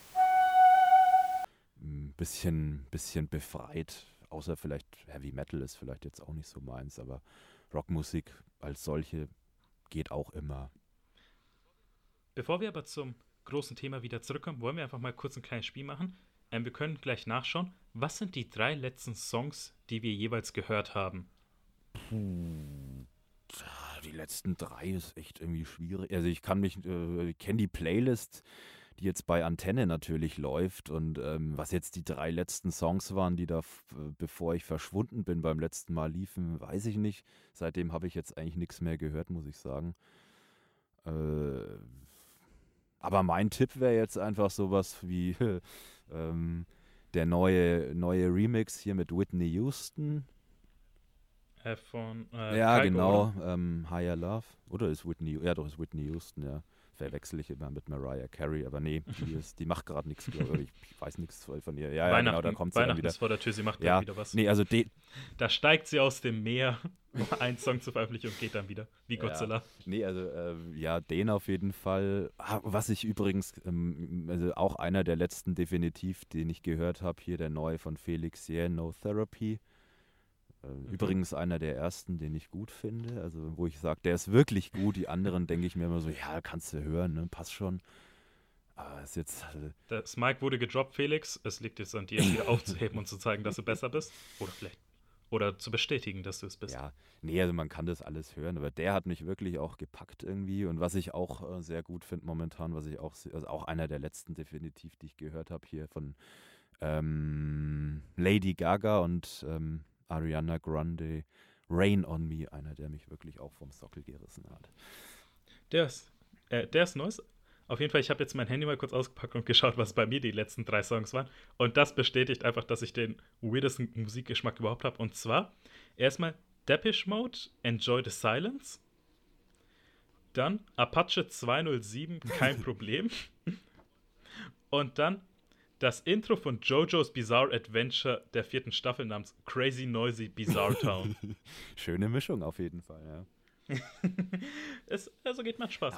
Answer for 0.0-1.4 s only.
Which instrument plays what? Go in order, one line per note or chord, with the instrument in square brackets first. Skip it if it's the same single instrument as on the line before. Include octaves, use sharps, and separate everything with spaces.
[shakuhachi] F#5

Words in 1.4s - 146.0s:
ein bisschen, bisschen befreit. Außer vielleicht Heavy Metal ist vielleicht jetzt auch nicht so meins, aber Rockmusik als solche geht auch immer. Bevor wir aber zum großen Thema wieder zurückkommen, wollen wir einfach mal kurz ein kleines Spiel machen. Ähm, wir können gleich nachschauen. Was sind die drei letzten Songs, die wir jeweils gehört haben? Puh die letzten drei ist echt irgendwie schwierig. Also ich kann mich, äh, kenne die Playlist, die jetzt bei Antenne natürlich läuft und ähm, was jetzt die drei letzten Songs waren, die da, bevor ich verschwunden bin beim letzten Mal liefen, weiß ich nicht. Seitdem habe ich jetzt eigentlich nichts mehr gehört, muss ich sagen. Äh, aber mein Tipp wäre jetzt einfach sowas wie ähm, der neue, neue Remix hier mit Whitney Houston äh, von. Äh, ja, Kalko, genau. Ähm, Higher Love. Oder ist Whitney. Ja, doch, ist Whitney Houston, ja. Verwechsel ich immer mit Mariah Carey, aber nee, die, ist, die macht gerade nichts, glaube ich. Ich weiß nichts von ihr. Ja, ja genau, da kommt sie dann wieder. ist vor der Tür, sie macht ja, wieder was. Nee, also da steigt sie aus dem Meer, um einen Song zu veröffentlichen und geht dann wieder, wie Godzilla. Ja, nee, also äh, ja, den auf jeden Fall. Ah, was ich übrigens, ähm, also auch einer der letzten definitiv, den ich gehört habe, hier der neue von Felix Yeah, No Therapy. Mhm. Übrigens einer der ersten, den ich gut finde. Also, wo ich sage, der ist wirklich gut. Die anderen denke ich mir immer so, ja, kannst du hören, ne? passt schon. Aber ist jetzt. Äh das Mike wurde gedroppt, Felix. Es liegt jetzt an dir, wieder aufzuheben und zu zeigen, dass du besser bist. Oder vielleicht. Oder zu bestätigen, dass du es bist. Ja, nee, also man kann das alles hören, aber der hat mich wirklich auch gepackt irgendwie. Und was ich auch äh, sehr gut finde momentan, was ich auch, also auch einer der letzten definitiv, die ich gehört habe, hier von ähm, Lady Gaga und ähm, Ariana Grande, Rain on Me, einer, der mich wirklich auch vom Sockel gerissen hat. Der ist, äh, der ist neues. Auf jeden Fall, ich habe jetzt mein Handy mal kurz ausgepackt und geschaut, was bei mir die letzten drei Songs waren. Und das bestätigt einfach, dass ich den weirdesten Musikgeschmack überhaupt habe. Und zwar, Erstmal Depeche Mode, Enjoy the Silence. Dann Apache 207, kein Problem. Und dann das Intro von JoJo's Bizarre Adventure der vierten Staffel namens Crazy Noisy Bizarre Town. Schöne Mischung auf jeden Fall, ja. es, also geht macht Spaß.